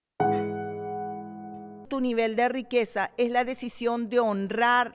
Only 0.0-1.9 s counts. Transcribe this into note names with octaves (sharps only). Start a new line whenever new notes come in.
G#2 E3 G#3 F#5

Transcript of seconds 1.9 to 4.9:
tu nivel de riqueza es la decisión de honrar